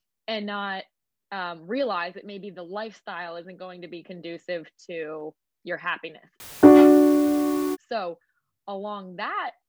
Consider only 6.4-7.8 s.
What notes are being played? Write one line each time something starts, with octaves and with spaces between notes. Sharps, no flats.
D4 F#4